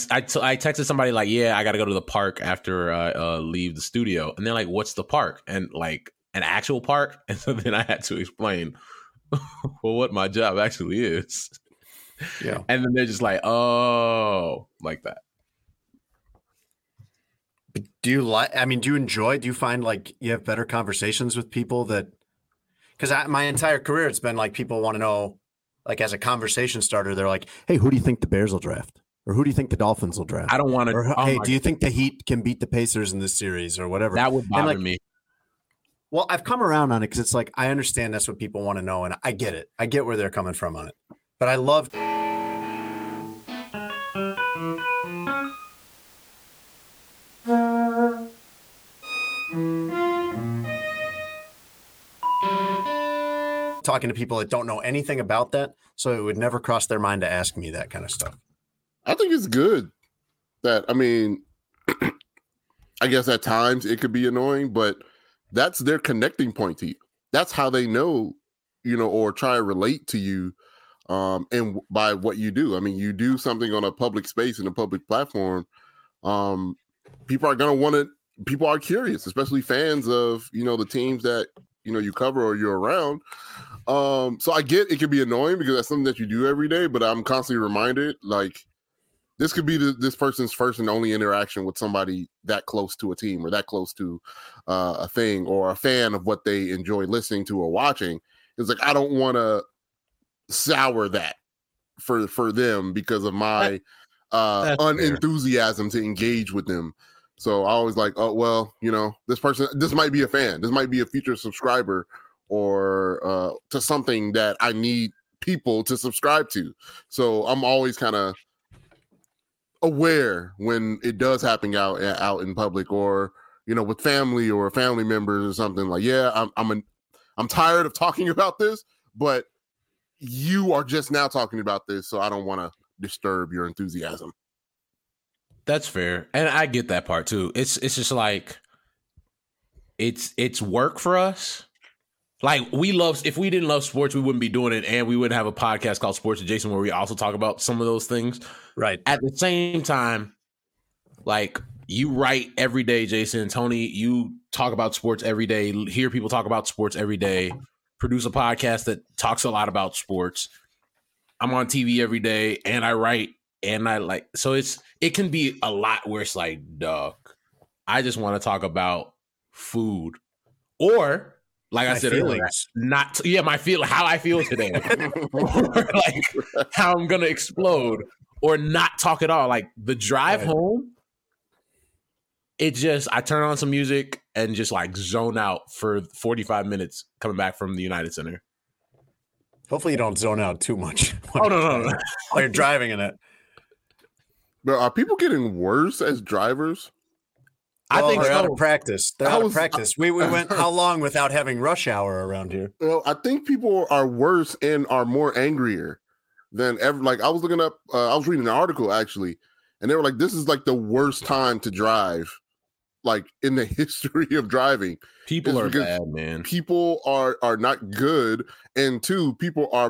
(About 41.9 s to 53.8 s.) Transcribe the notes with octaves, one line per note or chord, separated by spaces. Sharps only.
F2 A2 G#4 A#4 D5 A5
D#3 B3 G#5
A3 B3
G#3
C#5
G3
B4
E3
B4
F3
C#4
D#6
A#3
D#6
E3
F4
A#2
D#5
B5
F#3 G3
D4